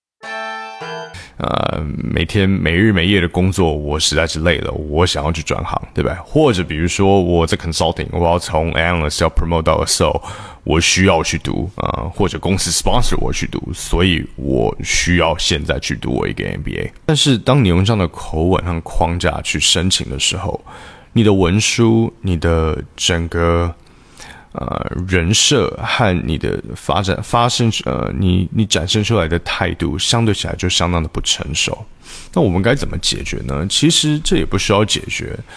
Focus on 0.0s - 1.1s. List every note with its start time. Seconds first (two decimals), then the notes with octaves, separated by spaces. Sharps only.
0.23 A3 A4 G5 A5
0.81 E3 A#4 F#5 A5 G6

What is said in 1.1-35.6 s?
呃，每天没日没夜的工作，我实在是累了，我想要去转行，对不对？或者比如说我在 consulting，我要从 analyst 要 promote 到 s o 我需要去读啊，或者公司 sponsor 我去读，所以我需要现在去读我一个 MBA。但是当你用这样的口吻和框架去申请的时候，你的文书，你的整个呃人设和你的发展发生呃，你你展现出来的态度，相对起来就相当的不成熟。那我们该怎么解决呢？其实这也不需要解决，